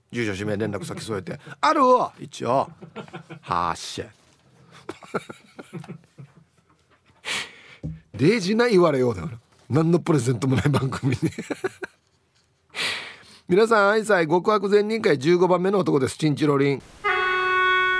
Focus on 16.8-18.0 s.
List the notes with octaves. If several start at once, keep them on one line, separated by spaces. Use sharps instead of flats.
G#4
F#4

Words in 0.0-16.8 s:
住所氏名連絡先添えて。あるわ一応。はっしゃ。デージな言われようだよ何のプレゼントもない番組に。皆さん愛妻極悪善人会15番目の男です。チンチロリン。